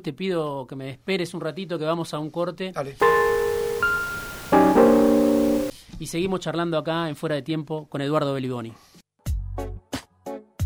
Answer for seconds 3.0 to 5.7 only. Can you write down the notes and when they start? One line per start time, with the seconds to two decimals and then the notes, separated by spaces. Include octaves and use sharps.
3.01 G#4 A#4 C6 A6
3.83 F6
4.52 F#3 C#4 D#4 G4 D5 G#5
4.75 A#3 D4 G4 A#4 C5 C#5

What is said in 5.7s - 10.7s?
y seguimos charlando acá en Fuera de Tiempo con Eduardo Beliboni.